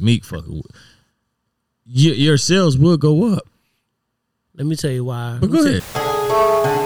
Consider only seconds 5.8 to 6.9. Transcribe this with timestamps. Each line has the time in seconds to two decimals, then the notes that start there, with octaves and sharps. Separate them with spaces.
5.95 D3 G#4
6.30 A3
6.64 D3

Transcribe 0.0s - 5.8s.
Meek fucking. Your, your sales will go up. Let me tell you why. But let, go me tell, ahead.